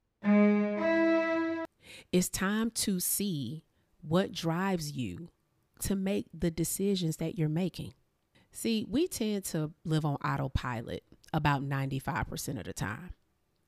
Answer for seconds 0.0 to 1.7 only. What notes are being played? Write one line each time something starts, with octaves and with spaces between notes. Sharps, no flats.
G#3
E4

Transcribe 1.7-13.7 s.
It's time to see what drives you to make the decisions that you're making. See, we tend to live on autopilot about 95% of the time.